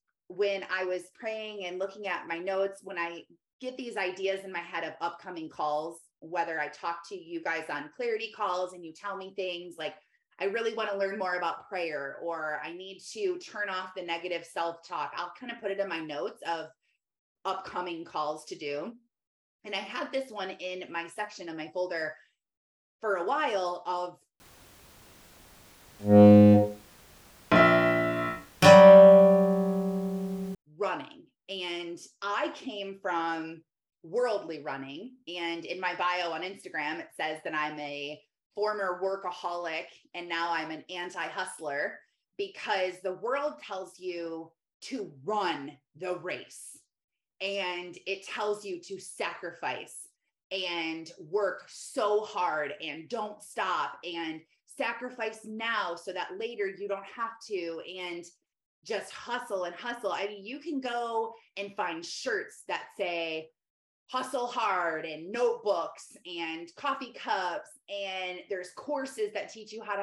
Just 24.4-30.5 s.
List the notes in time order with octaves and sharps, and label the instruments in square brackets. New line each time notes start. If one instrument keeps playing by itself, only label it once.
[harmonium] G#2
[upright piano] A#1 E5
[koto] F#3 G3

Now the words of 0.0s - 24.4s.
when i was praying and looking at my notes when i get these ideas in my head of upcoming calls whether i talk to you guys on clarity calls and you tell me things like I really want to learn more about prayer, or I need to turn off the negative self talk. I'll kind of put it in my notes of upcoming calls to do. And I had this one in my section of my folder for a while of